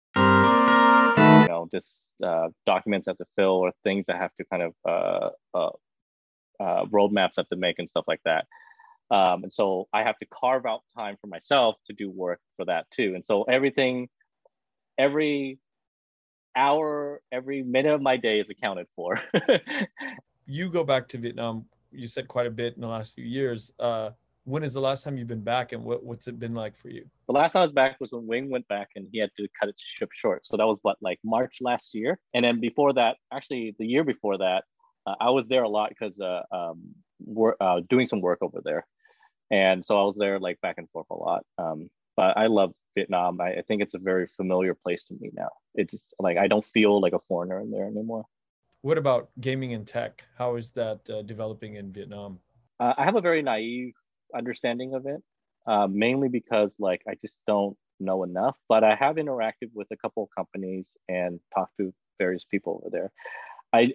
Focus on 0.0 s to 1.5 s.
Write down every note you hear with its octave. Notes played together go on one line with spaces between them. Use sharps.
G2 C4 A#4
A#3 C4 D5
A#4
D#3 A3 F#4 A4 B4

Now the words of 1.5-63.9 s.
know, just uh, documents I have to fill or things I have to kind of uh, uh, uh, roadmaps I have to make and stuff like that. Um, and so I have to carve out time for myself to do work for that too. And so everything, every hour, every minute of my day is accounted for. you go back to Vietnam. You said quite a bit in the last few years. Uh, when is the last time you've been back, and what, what's it been like for you? The last time I was back was when Wing went back, and he had to cut his trip short. So that was what like March last year, and then before that, actually the year before that, uh, I was there a lot because uh, um, we're uh, doing some work over there, and so I was there like back and forth a lot. Um, but I love Vietnam. I, I think it's a very familiar place to me now. It's just, like I don't feel like a foreigner in there anymore. What about gaming and tech? How is that uh, developing in Vietnam? Uh, I have a very naive understanding of it, uh, mainly because like I just don't know enough. But I have interacted with a couple of companies and talked to various people over there. I